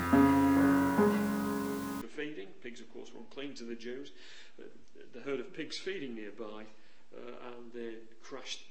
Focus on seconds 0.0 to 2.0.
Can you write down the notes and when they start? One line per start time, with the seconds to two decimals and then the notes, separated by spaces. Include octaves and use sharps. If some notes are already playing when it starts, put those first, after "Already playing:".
Already playing: F2
0.13 C#3
0.56 F#1
0.98 G#3